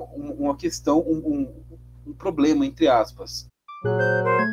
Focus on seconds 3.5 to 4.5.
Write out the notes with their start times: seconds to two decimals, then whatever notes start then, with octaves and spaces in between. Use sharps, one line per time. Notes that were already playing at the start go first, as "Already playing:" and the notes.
3.68 D6
3.84 A#2 F#3 G#4 F#6
3.99 C5 G6
4.24 A#4 C5
4.39 A3 G#6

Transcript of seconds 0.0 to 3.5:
uma questão, um, um, um, problema, entre aspas.